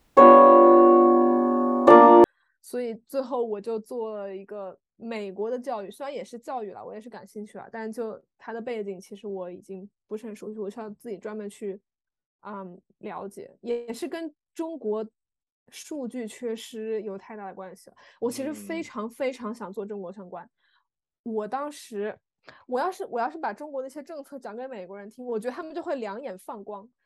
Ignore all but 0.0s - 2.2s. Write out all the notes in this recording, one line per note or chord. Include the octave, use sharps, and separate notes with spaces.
G3 B3 D4 F4 C#5
A#3 D4 F4 D5